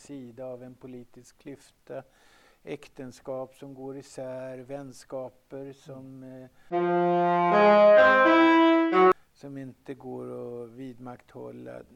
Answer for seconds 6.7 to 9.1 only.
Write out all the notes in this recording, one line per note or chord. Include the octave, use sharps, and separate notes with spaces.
F3
G#3
C4
E4
F#3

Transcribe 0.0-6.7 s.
sida av en politisk klyfta. Äktenskap som går isär, vänskaper som, mm. eh,